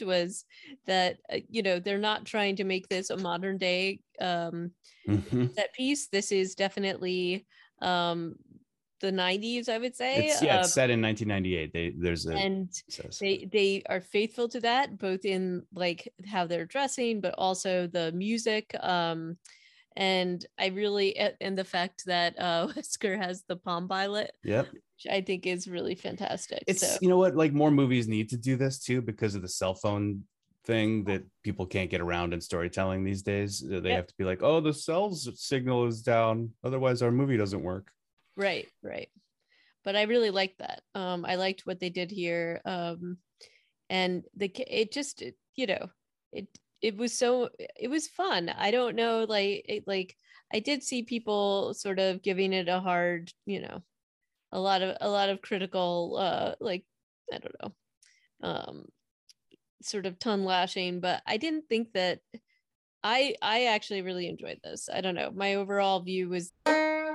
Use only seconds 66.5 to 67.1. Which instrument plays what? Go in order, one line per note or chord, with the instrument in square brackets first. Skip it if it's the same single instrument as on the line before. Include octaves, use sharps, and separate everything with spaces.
[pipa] D#4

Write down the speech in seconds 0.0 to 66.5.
was that uh, you know they're not trying to make this a modern day um, mm-hmm. set piece. This is definitely um, the 90s, I would say. It's, yeah, it's um, set in 1998. They there's a and they they are faithful to that both in like how they're dressing, but also the music. Um, and I really and the fact that uh, Wesker has the Palm Pilot. Yep I think is really fantastic. It's so. you know what, like more movies need to do this too because of the cell phone thing that people can't get around in storytelling these days. They yep. have to be like, oh, the cells signal is down, otherwise our movie doesn't work. Right, right. But I really liked that. Um, I liked what they did here, um, and the it just you know it it was so it was fun. I don't know, like it, like I did see people sort of giving it a hard, you know, a lot of a lot of critical uh like i don't know um sort of tongue lashing but i didn't think that i i actually really enjoyed this. I don't know. My overall view was